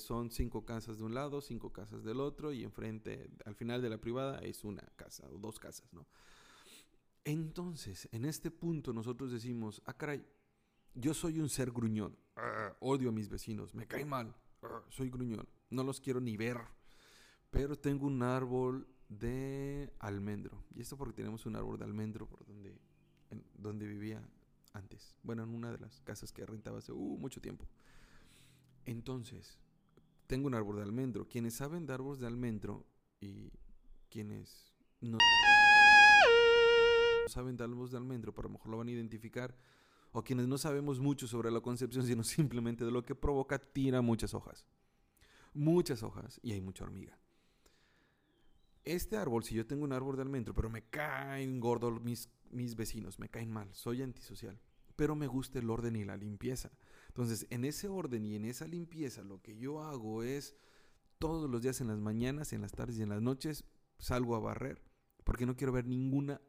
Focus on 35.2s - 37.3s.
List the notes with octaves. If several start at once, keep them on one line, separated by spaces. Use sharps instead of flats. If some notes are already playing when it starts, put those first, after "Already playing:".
Already playing: A#5
G#5
A#4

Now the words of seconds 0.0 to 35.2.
son cinco casas de un lado, cinco casas del otro y enfrente, al final de la privada es una casa o dos casas, ¿no? Entonces, en este punto nosotros decimos, ah, caray, yo soy un ser gruñón, Ah, odio a mis vecinos, me caen mal, Ah, soy gruñón, no los quiero ni ver, pero tengo un árbol de almendro. Y esto porque tenemos un árbol de almendro por donde, donde vivía antes. Bueno, en una de las casas que rentaba hace uh, mucho tiempo. Entonces, tengo un árbol de almendro. Quienes saben de árboles de almendro y quienes no